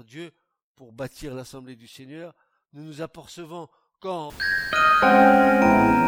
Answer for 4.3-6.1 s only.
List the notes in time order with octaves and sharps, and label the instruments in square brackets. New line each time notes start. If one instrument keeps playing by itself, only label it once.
[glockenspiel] G6 G#6 A#6
[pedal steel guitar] D#5 [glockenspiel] F6 F#6 D#7
[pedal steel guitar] G#3 C4 C#4 [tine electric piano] C5 F#5 G5 [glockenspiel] A#6
[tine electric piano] A1 B3 E4 [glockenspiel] A#5 D7 D#7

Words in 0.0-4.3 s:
Dieu pour bâtir l'assemblée du Seigneur, nous nous apercevons qu'en